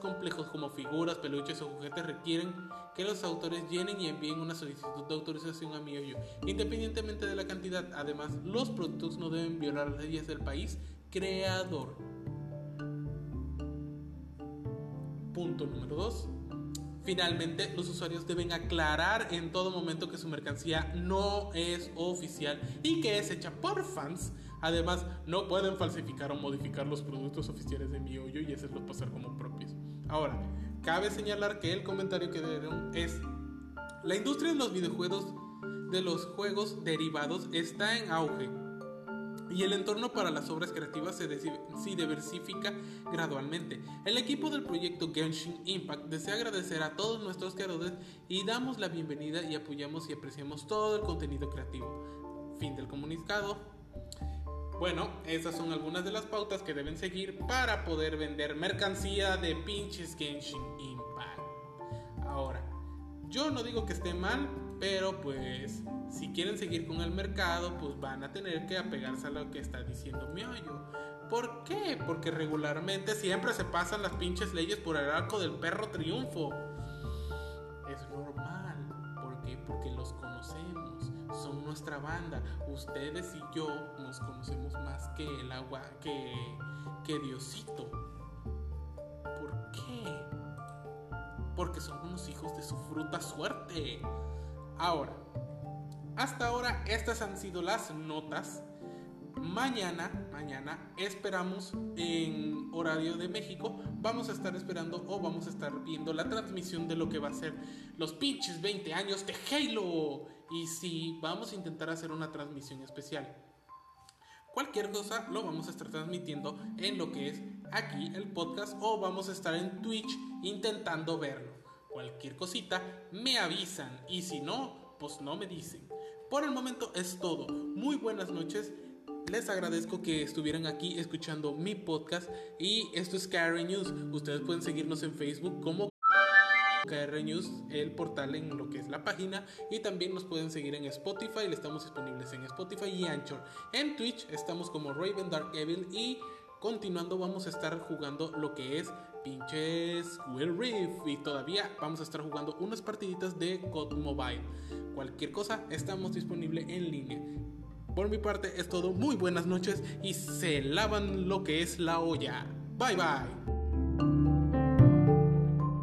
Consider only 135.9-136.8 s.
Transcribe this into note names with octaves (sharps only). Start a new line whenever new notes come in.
E6
D5 G5 G6
A6
C7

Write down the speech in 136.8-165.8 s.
KR News, el portal en lo que es la página y también nos pueden seguir en Spotify, estamos disponibles en Spotify y Anchor. En Twitch estamos como Raven Dark Evil y continuando vamos a estar jugando lo que es pinches Will Reef y todavía vamos a estar jugando unas partiditas de COD Mobile. Cualquier cosa estamos disponible en línea. Por mi parte es todo. Muy buenas noches y se lavan lo que es la olla. Bye bye.